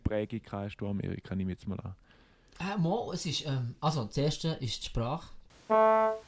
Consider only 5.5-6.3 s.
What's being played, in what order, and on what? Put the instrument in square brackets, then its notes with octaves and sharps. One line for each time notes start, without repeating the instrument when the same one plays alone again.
[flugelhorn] A3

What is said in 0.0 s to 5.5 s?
Prägung hast, du Amerika, nehme ich jetzt mal an. Äh, mo, es ist, ähm, also das erste ist die Sprache,